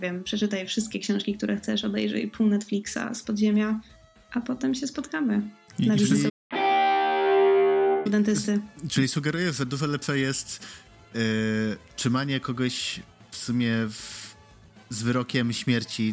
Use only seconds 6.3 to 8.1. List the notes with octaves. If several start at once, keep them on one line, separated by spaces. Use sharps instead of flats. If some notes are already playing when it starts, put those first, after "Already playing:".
D#2 G4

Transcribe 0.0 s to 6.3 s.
wiem, przeczytaj wszystkie książki, które chcesz, obejrzyj pół Netflixa z podziemia, a potem się spotkamy I, na wizycie